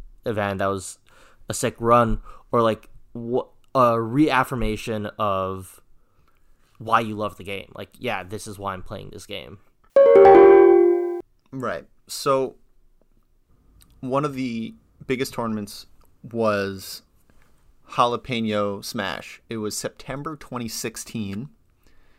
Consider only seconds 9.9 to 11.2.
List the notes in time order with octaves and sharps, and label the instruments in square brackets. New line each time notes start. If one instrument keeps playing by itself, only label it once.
[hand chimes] C#5
A#4
G4
G5
F4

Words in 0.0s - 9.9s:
event. That was a sick run. Or like what a reaffirmation of why you love the game. Like, yeah, this is why I'm playing this game.